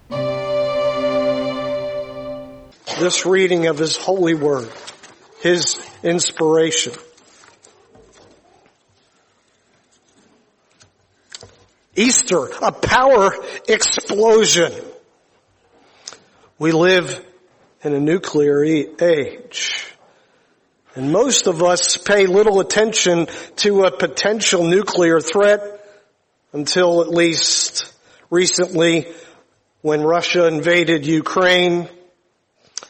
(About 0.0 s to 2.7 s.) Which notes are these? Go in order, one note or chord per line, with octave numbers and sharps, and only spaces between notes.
C3 D5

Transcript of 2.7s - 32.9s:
this reading of His holy word, His inspiration. Easter, a power explosion. We live in a nuclear age. And most of us pay little attention to a potential nuclear threat until at least recently when Russia invaded Ukraine.